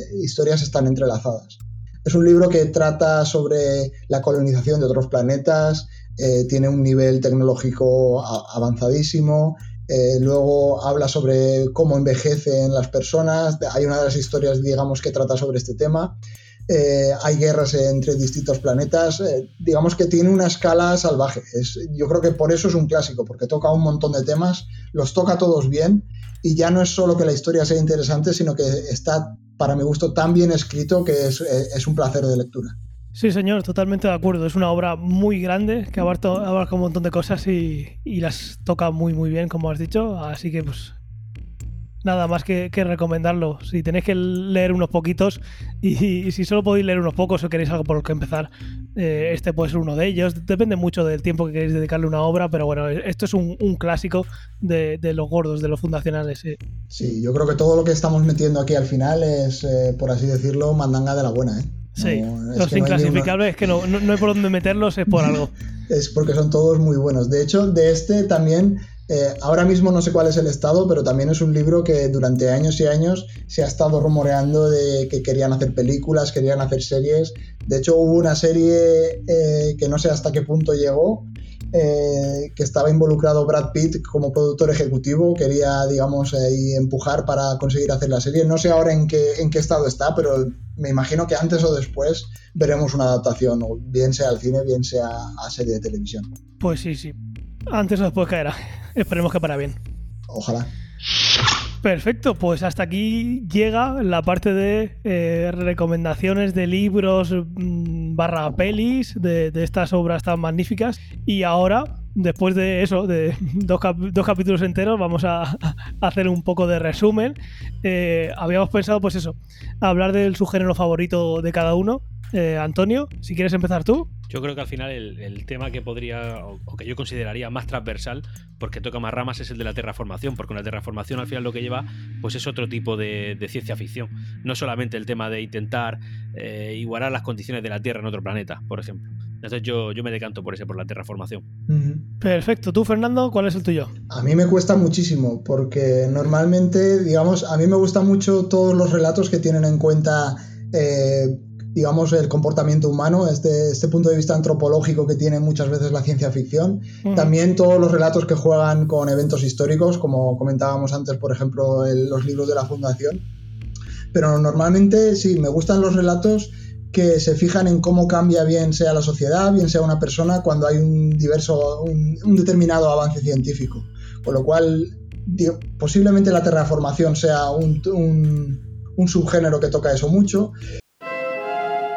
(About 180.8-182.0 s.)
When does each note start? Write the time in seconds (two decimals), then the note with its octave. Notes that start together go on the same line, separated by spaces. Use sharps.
181.03 C5 E5
181.38 G#4 F5